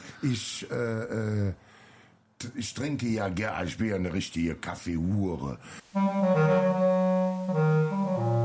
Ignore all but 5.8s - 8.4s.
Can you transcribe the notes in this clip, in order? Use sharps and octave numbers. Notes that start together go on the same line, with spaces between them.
G3
G3
F#3
D#3
F#3
F#3
F#3
F#3
D#3
G3
F#3
A#2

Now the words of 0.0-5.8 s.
trinkt. ich, äh, äh, ich trinke ja gerne, ich bin ja eine richtige Kaffeehure.